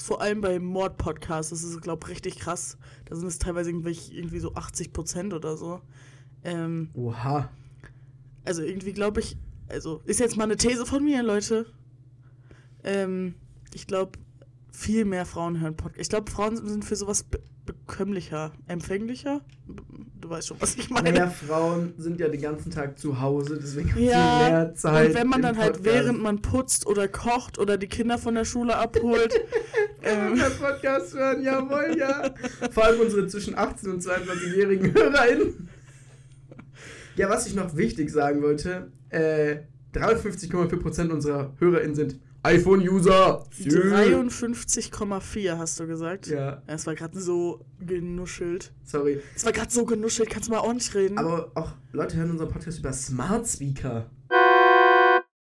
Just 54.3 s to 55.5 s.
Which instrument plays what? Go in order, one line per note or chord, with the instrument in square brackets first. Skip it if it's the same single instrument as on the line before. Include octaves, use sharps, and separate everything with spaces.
[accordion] F4 F#4 B4 G6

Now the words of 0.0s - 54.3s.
Vor allem bei Mord-Podcasts, das ist, glaube ich, richtig krass. Da sind es teilweise irgendwie, irgendwie so 80 Prozent oder so. Ähm, Oha. also irgendwie glaube ich, also ist jetzt mal eine These von mir, Leute. Ähm, ich glaube, viel mehr Frauen hören Podcasts. Ich glaube, Frauen sind für sowas be bekömmlicher, empfänglicher. Du weißt schon, was ich meine. Naja, Frauen sind ja den ganzen Tag zu Hause, deswegen haben Ja, sie mehr Zeit. Und wenn man dann halt Podcast. während man putzt oder kocht oder die Kinder von der Schule abholt, ähm, Podcast hören, jawohl, ja. Vor allem unsere zwischen 18 und 22-jährigen HörerInnen. Ja, was ich noch wichtig sagen wollte, äh, 53,4% unserer HörerInnen sind iPhone-User. 53,4 hast du gesagt. Ja, Es war gerade so genuschelt. sorry. Es war gerade so genuschelt, kannst du mal ordentlich reden? Aber auch Leute hören unseren Podcast über Smart Speaker.